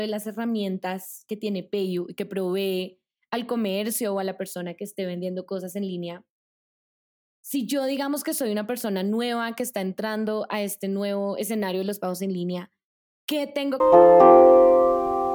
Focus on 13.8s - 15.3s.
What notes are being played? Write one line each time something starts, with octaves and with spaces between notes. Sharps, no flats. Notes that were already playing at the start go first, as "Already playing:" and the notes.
Already playing: D#4 C5
F3 A4
C4 G4